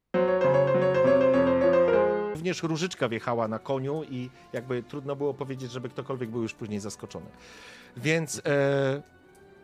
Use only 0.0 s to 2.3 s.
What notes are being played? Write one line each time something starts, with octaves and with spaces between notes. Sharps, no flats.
F#3 C5
C#5
C#3 C5
C#5
C5
F#3
C#5
C5
C3 C#5
C5
F2 C#5
C5
F3 C#5
C5
A#4
G#3 C5